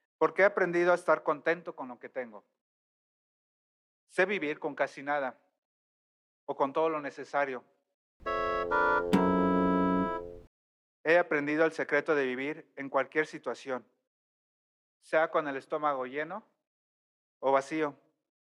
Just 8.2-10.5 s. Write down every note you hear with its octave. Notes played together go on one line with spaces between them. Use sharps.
F2 C#5 E5
D4 A#4 B4
F#2 E4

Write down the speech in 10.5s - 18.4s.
He aprendido el secreto de vivir en cualquier situación, sea con el estómago lleno o vacío,